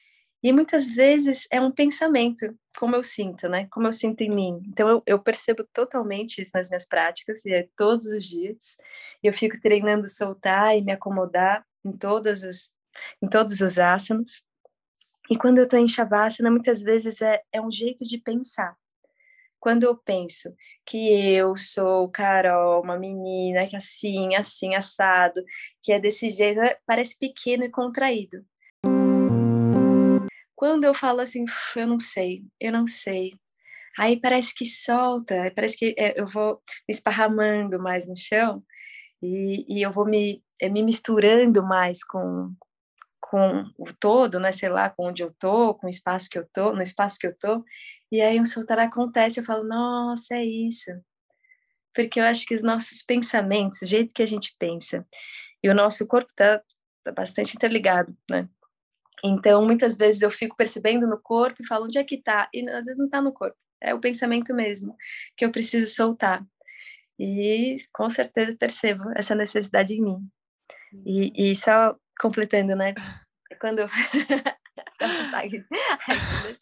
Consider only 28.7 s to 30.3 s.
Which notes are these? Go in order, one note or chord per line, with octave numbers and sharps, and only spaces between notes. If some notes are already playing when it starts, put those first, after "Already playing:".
G3 C4
A#2
G3 C4